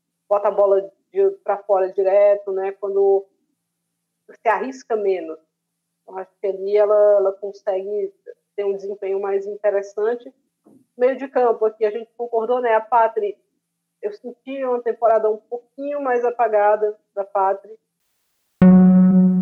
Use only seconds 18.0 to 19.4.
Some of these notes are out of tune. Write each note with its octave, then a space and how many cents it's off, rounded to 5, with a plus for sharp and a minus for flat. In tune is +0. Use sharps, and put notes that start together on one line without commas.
F#3 -5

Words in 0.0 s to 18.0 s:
bota a bola para fora direto, né? Quando se arrisca menos. Eu acho que ali ela, ela consegue ter um desempenho mais interessante. Meio de campo aqui, a gente concordou, né? A Patri, eu senti uma temporada um pouquinho mais apagada da Patri,